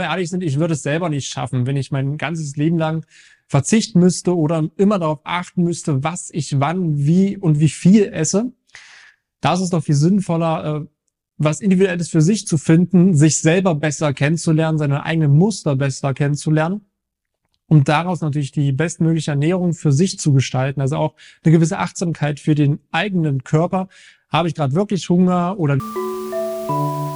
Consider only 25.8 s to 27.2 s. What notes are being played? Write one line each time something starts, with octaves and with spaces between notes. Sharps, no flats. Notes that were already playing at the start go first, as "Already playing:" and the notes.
Already playing: A3 D6
F#4
E5
D3 B5